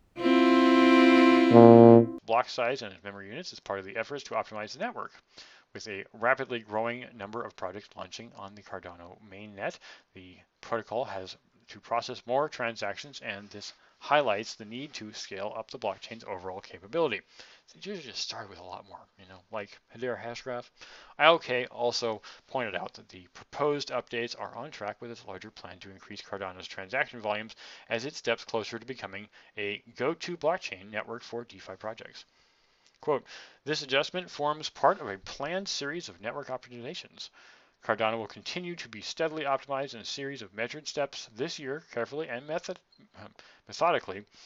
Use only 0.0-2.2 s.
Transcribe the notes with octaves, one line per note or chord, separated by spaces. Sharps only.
C4 E4 F4
A#2